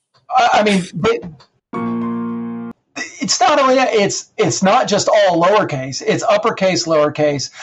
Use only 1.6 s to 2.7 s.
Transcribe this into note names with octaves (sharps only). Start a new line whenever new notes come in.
A#2 F3 A#3 C#6
C6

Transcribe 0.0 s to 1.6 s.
I, I mean,